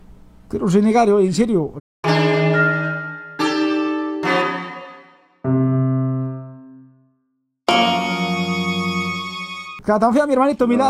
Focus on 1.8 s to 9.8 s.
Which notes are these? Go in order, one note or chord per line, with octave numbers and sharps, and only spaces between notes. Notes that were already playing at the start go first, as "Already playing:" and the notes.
D#3 D4 G#4 G#5 C6
F6 A#6
D#4 G4 A4 D5
F3 B3 C#4
C3
F#2 F3 F#3 A#3 C#6 D#6